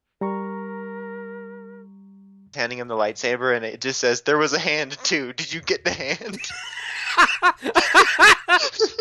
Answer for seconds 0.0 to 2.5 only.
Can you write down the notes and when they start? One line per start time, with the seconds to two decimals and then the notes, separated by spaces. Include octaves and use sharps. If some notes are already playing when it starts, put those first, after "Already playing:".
0.21 G3 A#4 A#5 C#6